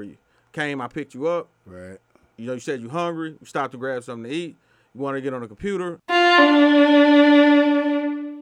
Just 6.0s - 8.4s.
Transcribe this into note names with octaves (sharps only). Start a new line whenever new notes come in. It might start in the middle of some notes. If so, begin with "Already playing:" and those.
F4
D4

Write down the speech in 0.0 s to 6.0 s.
you. Came, I picked you up. right. You know, you said you hungry. You stopped to grab something to eat. You want to get on the computer.